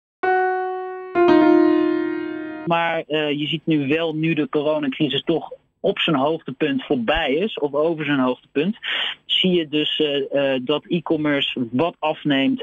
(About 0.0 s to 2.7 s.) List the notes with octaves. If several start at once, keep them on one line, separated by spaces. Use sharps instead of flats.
F#4
F4
D#4
F4